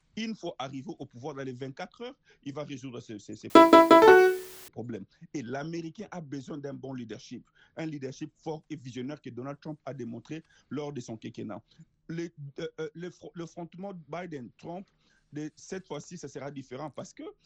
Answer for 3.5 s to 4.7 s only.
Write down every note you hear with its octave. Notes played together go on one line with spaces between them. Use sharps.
E4
E4
E4
A4
F#4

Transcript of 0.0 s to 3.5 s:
Une fois arrivé au pouvoir dans les 24 heures, il va résoudre ces, ces- ces